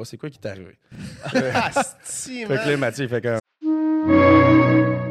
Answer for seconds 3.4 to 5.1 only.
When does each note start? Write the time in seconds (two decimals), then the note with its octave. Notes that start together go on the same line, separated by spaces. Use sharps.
3.62 D#4
4.05 F#2 B2 C#5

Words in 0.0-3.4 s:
C'est quoi qui t'est arrivé? Asti, Fait que là, Mathieu, il fait comme.